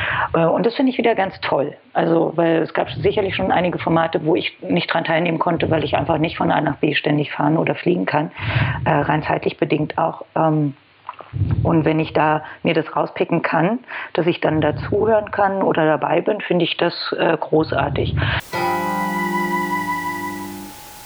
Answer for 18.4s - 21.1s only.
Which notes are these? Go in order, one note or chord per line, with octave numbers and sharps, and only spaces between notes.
G2 F3 G#5 A5 B5 F#6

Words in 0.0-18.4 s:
Äh, und das finde ich wieder ganz toll. Also, weil es gab sicherlich schon einige Formate, wo ich nicht dran teilnehmen konnte, weil ich einfach nicht von A nach B ständig fahren oder fliegen kann, äh, rein zeitlich bedingt auch. Ähm, und wenn ich da mir das rauspicken kann, dass ich dann dazuhören kann oder dabei bin, finde ich das äh, großartig.